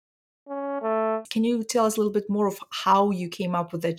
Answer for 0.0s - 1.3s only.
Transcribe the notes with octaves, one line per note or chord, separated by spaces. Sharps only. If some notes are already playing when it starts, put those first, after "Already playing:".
C#4
A3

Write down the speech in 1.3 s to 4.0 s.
Can you tell us a little bit more of how you came up with that